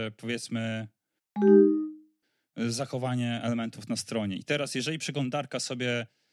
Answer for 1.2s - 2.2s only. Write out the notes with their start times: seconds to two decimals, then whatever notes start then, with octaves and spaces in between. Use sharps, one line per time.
1.36 G#3
1.42 G4
1.48 D#4